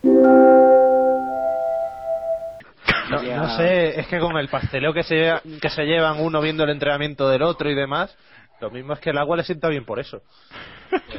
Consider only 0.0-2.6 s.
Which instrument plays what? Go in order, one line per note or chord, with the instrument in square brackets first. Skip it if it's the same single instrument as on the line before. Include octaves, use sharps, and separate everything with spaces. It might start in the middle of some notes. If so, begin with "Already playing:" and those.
[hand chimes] C4 E4 G4 [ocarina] C5
[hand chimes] G5 F6
[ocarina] E5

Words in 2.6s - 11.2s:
No, no sé, es que con el pasteleo que se, lleva- que se llevan uno viendo el entrenamiento del otro y demás, lo mismo es que el agua le sienta bien por eso.